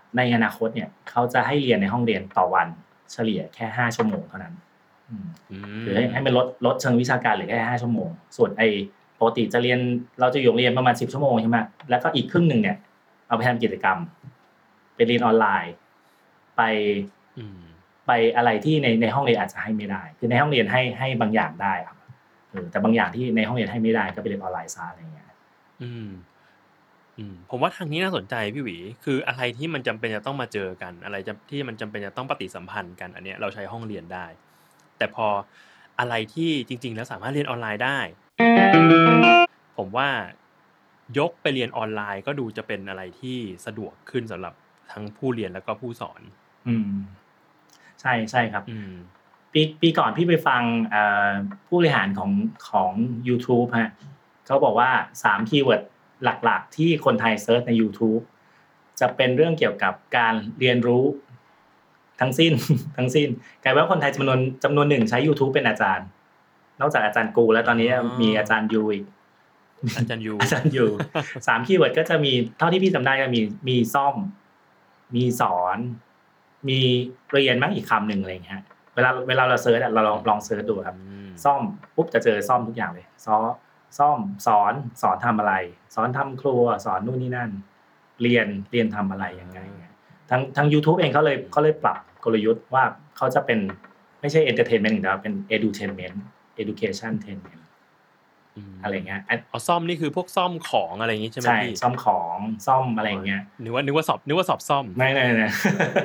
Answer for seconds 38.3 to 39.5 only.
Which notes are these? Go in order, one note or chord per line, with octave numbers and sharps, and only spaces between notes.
A#3
G3
E3
E3
A#3
F4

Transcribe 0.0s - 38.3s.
ในอนาคตเนี่ยเขาจะให้เรียนในห้องเรียนต่อวันเฉลี่ยแค่ห้าชั่วโมงเท่านั้นอืมอืมหรือให้ให้มันลดลดเชิงวิชาการเหลือแค่ห้าชั่วโมง ส่วนไอ้โปกติจะเรียนเราจะอยู่โรงเรียนประมาณสิบชั่วโมงใช่ไหมแล้วก็อีกครึ่งหนึ่งเนี่ยเอาไปทำกิจกรรมไปเรียนออนไลน์ไปอืมไปอะไรที่ในในห้องเรียนอาจจะให้ไม่ได้ คือในห้องเรียนให้ให้บางอย่างได้ครับเออแต่บางอย่างที่ในห้องเรียนให้ไม่ได้ก็ไปเรียนออนไลน์ซะอะไรเงี้ยอืมอืมผมว่าทางนี้น่าสนใจพี่หวี คืออะไรที่มันจำเป็นจะต้องมาเจอกัน อะไรจะที่มันจำเป็นจะต้องปฏิสัมพันธ์กันอันเนี้ยเราใช้ห้องเรียนได้แต่พออะไรที่จริง ๆ แล้วสามารถเรียนออนไลน์ได้